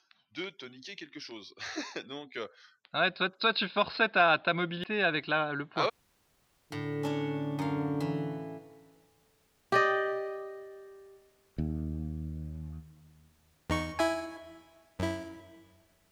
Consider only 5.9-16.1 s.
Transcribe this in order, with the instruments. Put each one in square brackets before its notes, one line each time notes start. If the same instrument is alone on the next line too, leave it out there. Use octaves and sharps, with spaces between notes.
[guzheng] A2 [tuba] D3
[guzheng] C#4 D4 C#5
F#2 F5
E3
[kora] G4 D5 D#5
[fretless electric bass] D#2
[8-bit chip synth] E2 D#4 C#6
E4 E5 G#5
F#2 E4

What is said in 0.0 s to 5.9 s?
de te niquer quelque chose. Donc, ah ouais, toi, toi, tu forçais ta, ta mobilité avec la, le poids.